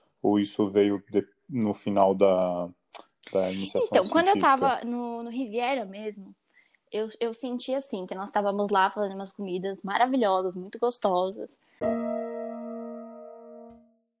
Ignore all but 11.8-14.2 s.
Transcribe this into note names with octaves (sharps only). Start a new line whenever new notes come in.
A#3 D#5 E5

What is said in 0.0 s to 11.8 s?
ou isso veio de, no final da, da iniciação Então, científica? quando eu estava no, no Riviera mesmo, eu, eu senti assim, que nós estávamos lá fazendo umas comidas maravilhosas, muito gostosas.